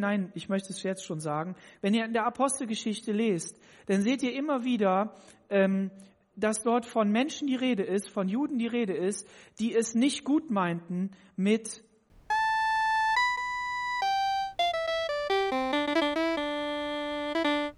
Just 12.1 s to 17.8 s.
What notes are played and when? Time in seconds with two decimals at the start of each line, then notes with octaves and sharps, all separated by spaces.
12.31 A5
13.16 B5
13.37 B5
14.02 G5
14.59 F5
14.74 E5
14.88 E5
15.09 D5
15.30 G4
15.52 C4
15.73 D4
15.87 D4
15.95 E4
16.02 D4
16.16 E4
16.37 D4
17.35 E4
17.44 D4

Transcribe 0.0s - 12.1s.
Nein, ich möchte es jetzt schon sagen. Wenn ihr in der Apostelgeschichte lest, dann seht ihr immer wieder ähm, dass dort von Menschen die Rede ist, von Juden die Rede ist, die es nicht gut meinten mit,